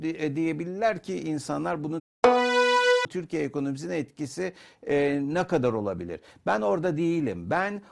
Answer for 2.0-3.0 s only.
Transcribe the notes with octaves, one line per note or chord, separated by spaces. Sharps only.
B3 B4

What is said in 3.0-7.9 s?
Türkiye ekonomisine etkisi e, ne kadar olabilir? Ben orada değilim. Ben